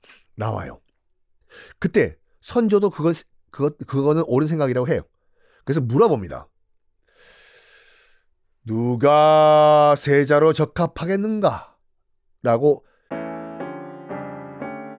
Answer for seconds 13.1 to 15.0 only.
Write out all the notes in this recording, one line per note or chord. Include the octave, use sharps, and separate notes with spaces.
E2 E3 A3 C#4 E4
D3 F3 C#4 G4
F2 C#3 G3 D4 G4
D3 A3 C#4 G4